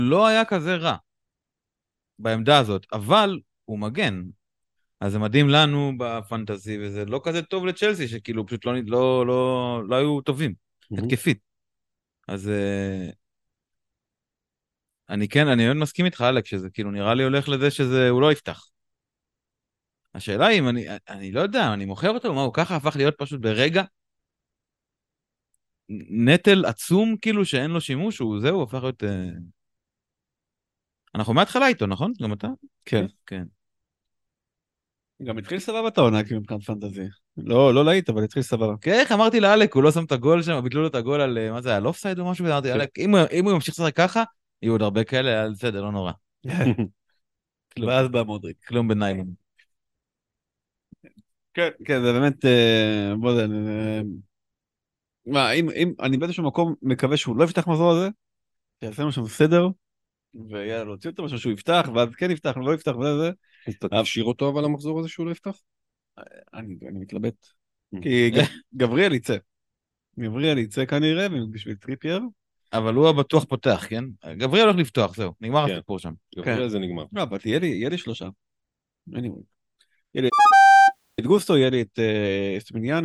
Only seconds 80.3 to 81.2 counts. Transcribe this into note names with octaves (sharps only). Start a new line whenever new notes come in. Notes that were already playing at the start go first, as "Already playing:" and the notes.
D6
G#5
D#6
G5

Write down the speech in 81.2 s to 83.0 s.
את גוסטו, יהיה לי את אה, אסטופיניאן